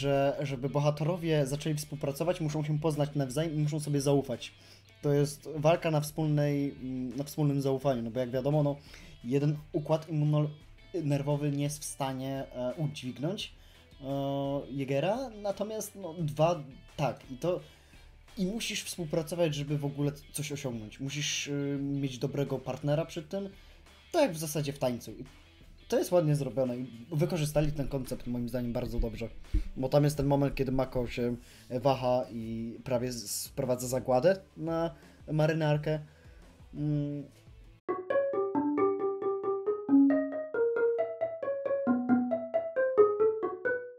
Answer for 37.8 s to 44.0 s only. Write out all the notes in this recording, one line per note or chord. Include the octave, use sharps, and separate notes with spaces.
F#4
C#5
G4
D4
G4
G4
G4
G4
G#4
C#4
D#5
D#5
A#4
A#4
E5
E5
C#5
C#5
B3
B3
E5
E5
C5
G#4
A4
F#4
B4